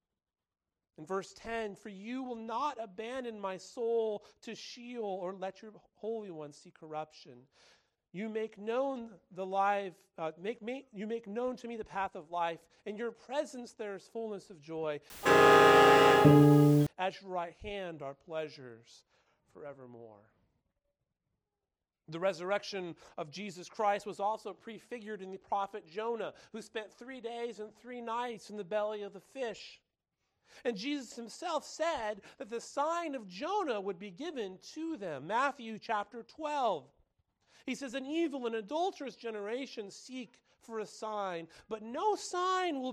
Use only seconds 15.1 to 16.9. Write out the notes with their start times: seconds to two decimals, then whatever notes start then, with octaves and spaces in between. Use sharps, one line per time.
15.25 F#2 C3 D#3 G#4
16.24 D3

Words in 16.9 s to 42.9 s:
At your right hand are pleasures forevermore. The resurrection of Jesus Christ was also prefigured in the prophet Jonah, who spent three days and three nights in the belly of the fish. And Jesus himself said that the sign of Jonah would be given to them. Matthew chapter 12. He says, An evil and adulterous generation seek for a sign, but no sign will